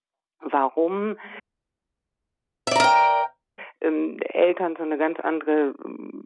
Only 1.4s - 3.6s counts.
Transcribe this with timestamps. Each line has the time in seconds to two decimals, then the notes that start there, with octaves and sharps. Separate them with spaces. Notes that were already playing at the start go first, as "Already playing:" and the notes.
2.67 E5
2.71 D5
2.76 A#5
2.80 A#4
2.84 G5